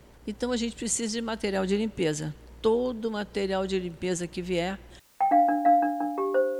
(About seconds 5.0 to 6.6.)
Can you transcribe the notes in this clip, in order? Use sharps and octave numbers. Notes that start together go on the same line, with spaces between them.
G5
D4 F5
D4
D4 F5
D4
D4
G4
C5